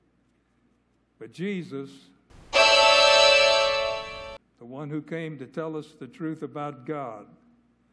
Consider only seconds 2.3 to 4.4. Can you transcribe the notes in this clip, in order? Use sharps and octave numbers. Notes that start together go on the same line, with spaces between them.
A4 C#5 D5 E5 E6 G6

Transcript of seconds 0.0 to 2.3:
But Jesus